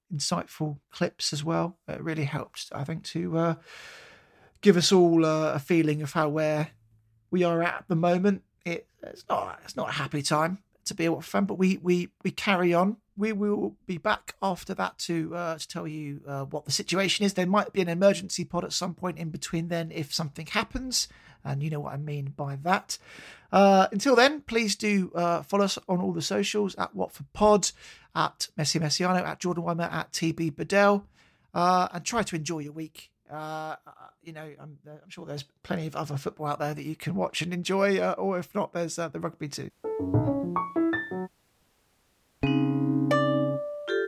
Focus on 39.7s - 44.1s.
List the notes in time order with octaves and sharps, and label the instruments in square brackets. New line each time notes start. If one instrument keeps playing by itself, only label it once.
[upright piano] A4
F#2
B1
C#4
F3
C#6
E4
A6
F#3
[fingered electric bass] C#3 [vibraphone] C4 D#4
[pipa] D5
[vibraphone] F4 G4 A4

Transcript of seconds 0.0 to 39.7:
insightful clips as well. It really helped, I think, to uh, give us all uh, a feeling of how where we are at the moment. It, it's not it's not a happy time to be a Watford fan, but we we we carry on. We will be back after that to uh, to tell you uh, what the situation is. There might be an emergency pod at some point in between then if something happens, and you know what I mean by that. Uh, until then, please do uh, follow us on all the socials at Watford Pod, at Messi Messiano, at Jordan Weimer, at TB Bedell, uh, and try to enjoy your week. Uh, you know, I'm, I'm, sure there's plenty of other football out there that you can watch and enjoy, uh, or if not, there's uh, the rugby too.